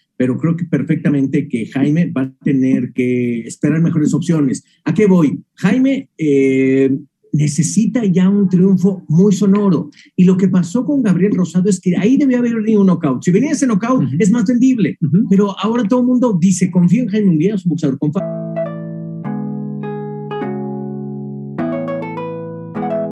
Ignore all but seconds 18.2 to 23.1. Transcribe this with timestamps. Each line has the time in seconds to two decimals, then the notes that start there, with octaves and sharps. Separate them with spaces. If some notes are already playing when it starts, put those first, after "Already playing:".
Already playing: A2 E3 A3 E5
18.56 E5
18.66 D5
19.25 D3 G#3 B3
19.83 G#4
20.31 G#4
20.41 C#3 G#3 C#4 F#4
21.58 A2 E3 B3 E4
21.72 C#5
21.88 C#5
22.02 A4
22.17 B4
22.75 A2 E3 G#3 B3
22.82 F#5
22.90 E5